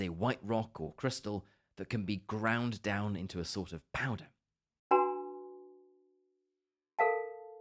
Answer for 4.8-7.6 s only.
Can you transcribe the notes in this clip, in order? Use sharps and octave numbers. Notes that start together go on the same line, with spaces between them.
D4 F#4 B4 G#5 A#5 C6
A4 A#4 F5 A5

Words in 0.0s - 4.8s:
a white rock or crystal that can be ground down into a sort of powder.